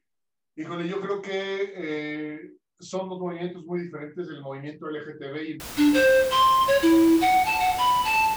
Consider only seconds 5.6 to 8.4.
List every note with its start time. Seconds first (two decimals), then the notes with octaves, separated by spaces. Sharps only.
5.77 D4
5.94 C5
6.31 C6
6.67 C#5
6.83 E4
7.21 F#5
7.46 A5
7.60 F#5
7.78 B5
8.05 A5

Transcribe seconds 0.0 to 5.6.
Híjole, yo creo que eh, son dos movimientos muy diferentes, el movimiento LGTB y el